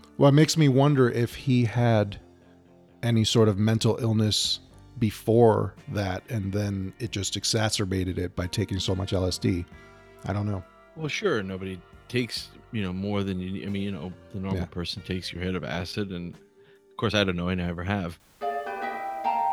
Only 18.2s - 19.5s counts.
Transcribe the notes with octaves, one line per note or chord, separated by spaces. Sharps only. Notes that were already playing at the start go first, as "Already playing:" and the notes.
G#4 D5 F5
G4 B4
E4 D#5 E5 G5
F5 G5 A5 A#5